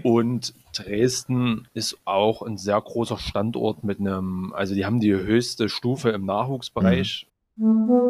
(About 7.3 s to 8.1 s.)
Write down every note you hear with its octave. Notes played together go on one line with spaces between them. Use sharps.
A3
B3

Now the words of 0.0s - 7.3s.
Und Dresden ist auch ein sehr großer Standort mit einem, also die haben die höchste Stufe im Nachwuchsbereich.